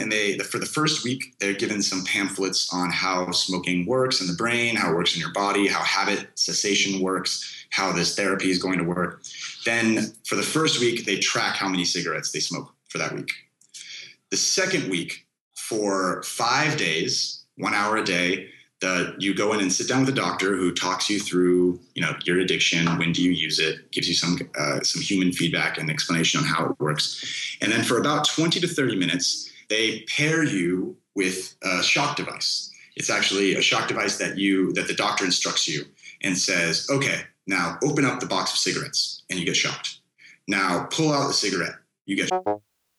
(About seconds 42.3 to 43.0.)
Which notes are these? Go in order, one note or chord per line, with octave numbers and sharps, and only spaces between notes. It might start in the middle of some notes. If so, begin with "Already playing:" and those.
F#3
G#2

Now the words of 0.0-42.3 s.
and they for the first week they're given some pamphlets on how smoking works in the brain, how it works in your body, how habit cessation works, how this therapy is going to work. Then for the first week they track how many cigarettes they smoke for that week. The second week for 5 days, 1 hour a day, the, you go in and sit down with a doctor who talks you through, you know, your addiction. When do you use it? Gives you some uh, some human feedback and explanation on how it works. And then for about twenty to thirty minutes, they pair you with a shock device. It's actually a shock device that you that the doctor instructs you and says, "Okay, now open up the box of cigarettes," and you get shocked. Now pull out the cigarette, you get